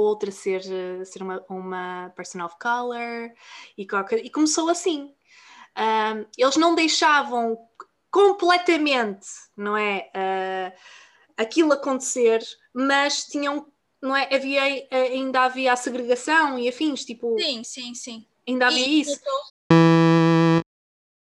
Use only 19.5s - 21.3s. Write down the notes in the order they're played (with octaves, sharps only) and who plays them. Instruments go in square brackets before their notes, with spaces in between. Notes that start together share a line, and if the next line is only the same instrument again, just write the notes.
[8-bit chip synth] E3